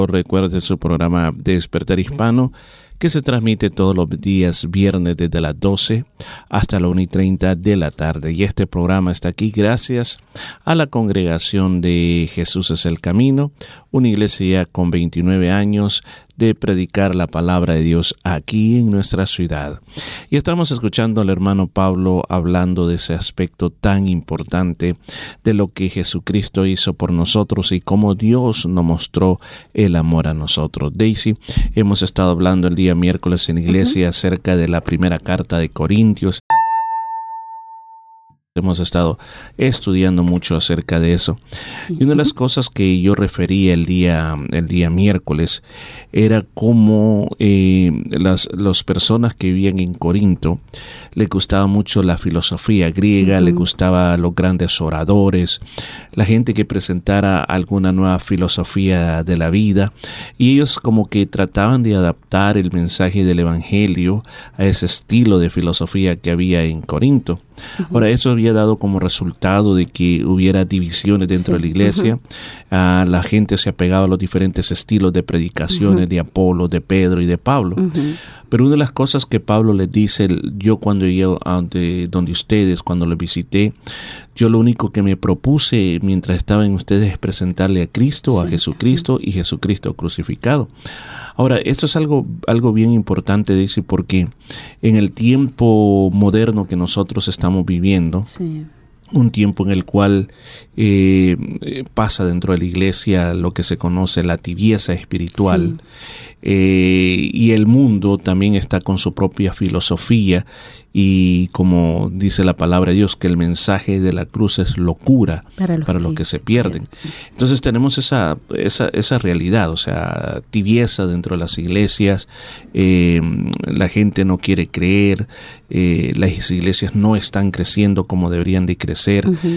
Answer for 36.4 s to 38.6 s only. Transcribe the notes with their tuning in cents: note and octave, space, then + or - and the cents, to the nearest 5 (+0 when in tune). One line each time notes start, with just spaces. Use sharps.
A5 +30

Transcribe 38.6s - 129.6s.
hemos estado estudiando mucho acerca de eso. Y una de las cosas que yo refería el día, el día miércoles era cómo eh, las las personas que vivían en Corinto le gustaba mucho la filosofía griega, le gustaba los grandes oradores, la gente que presentara alguna nueva filosofía de la vida y ellos como que trataban de adaptar el mensaje del evangelio a ese estilo de filosofía que había en Corinto. Ahora, eso había dado como resultado de que hubiera divisiones dentro de la iglesia. Ah, la gente se apegaba a los diferentes estilos de predicaciones de Apolo, de Pedro y de Pablo. Pero una de las cosas que Pablo les dice, yo cuando llegué a donde, donde ustedes, cuando les visité, yo lo único que me propuse mientras estaba en ustedes es presentarle a Cristo, a Jesucristo y Jesucristo crucificado. Ahora, esto es algo, algo bien importante, dice, porque en el tiempo moderno que nosotros estamos viviendo, un tiempo en el cual eh, pasa dentro de la iglesia lo que se conoce la tibieza espiritual eh, y el mundo también está con su propia filosofía y como dice la palabra de Dios que el mensaje de la cruz es locura para los, que, se pierden. Entonces tenemos esa, esa, esa, realidad, o sea, tibieza dentro de las iglesias, eh, la gente no quiere creer, las iglesias no están creciendo como deberían de crecer.